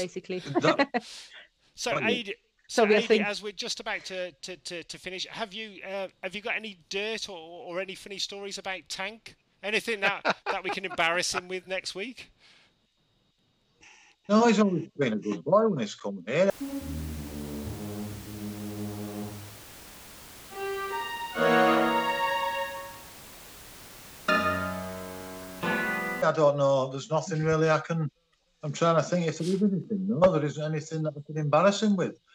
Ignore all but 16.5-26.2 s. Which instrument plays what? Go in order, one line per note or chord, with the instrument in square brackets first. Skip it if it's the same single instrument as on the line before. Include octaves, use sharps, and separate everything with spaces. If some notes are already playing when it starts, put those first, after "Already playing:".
[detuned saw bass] C#4
D#2
D2
G#2
C2
G#2
[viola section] G4
A#5
E3 A#3 C#5 D#5 F5 F#5
C#5 A#5
[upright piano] F#2 [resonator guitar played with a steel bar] D#5 [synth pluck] D#6 F6 A6
[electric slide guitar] F3 G3 B3 [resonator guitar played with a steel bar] A3 B4 G5